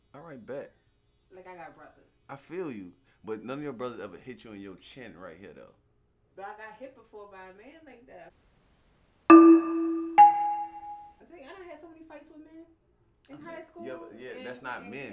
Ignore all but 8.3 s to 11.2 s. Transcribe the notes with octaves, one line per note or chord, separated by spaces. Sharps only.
E4
G#5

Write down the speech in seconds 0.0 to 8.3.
All right, bet. Like I got brothers, I feel you, but none of your brothers ever hit you in your chin right here though. but I got hit before by a man like that.